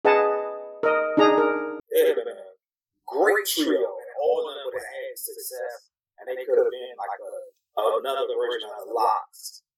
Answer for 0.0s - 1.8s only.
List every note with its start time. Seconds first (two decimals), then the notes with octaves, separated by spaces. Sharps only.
0.05 G#4 B4 D#5 F#5 A5
0.83 A#4 D#5
1.17 D4 D#4 G#4 A#5
1.38 A#4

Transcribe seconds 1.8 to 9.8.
it would have been a great trio, and all of them would have had success, and they could have been like a, another version of LOX,